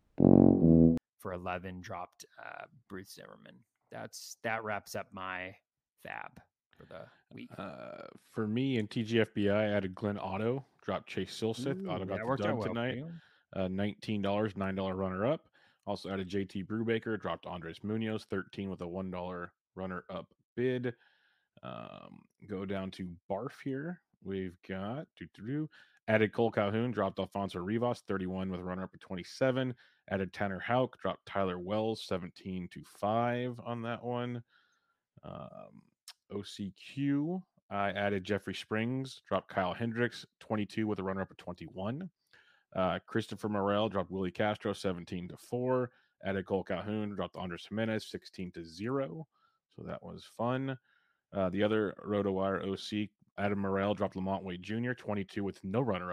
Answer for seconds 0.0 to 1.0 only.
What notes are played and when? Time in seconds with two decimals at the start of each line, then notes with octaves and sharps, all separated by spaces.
0.19 F#1
0.61 E2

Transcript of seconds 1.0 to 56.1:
for 11, dropped uh, Bruce Zimmermann. That's that wraps up my fab for the week? Uh, for me in TGFBI, I added Glenn Otto, dropped Chase Silseth. Ooh, Otto got the done well tonight. Uh, $19, $9 runner up. Also added JT Brubaker, dropped Andres Munoz, 13 with a $1 runner up bid. Um, go down to Barf here. We've got doo, doo, doo, added Cole Calhoun, dropped Alfonso Rivas, 31 with a runner up at 27. Added Tanner Houck, dropped Tyler Wells, 17 to 5 on that one. Um, OCQ. I added Jeffrey Springs, dropped Kyle Hendricks, 22 with a runner up at 21. Uh, Christopher Morel dropped Willi Castro, 17 to 4. Added Cole Calhoun, dropped Andres Gimenez, 16 to 0. So that was fun. Uh, the other RotoWire OC, Adam Morel dropped LaMonte Wade Jr., 22 with no runner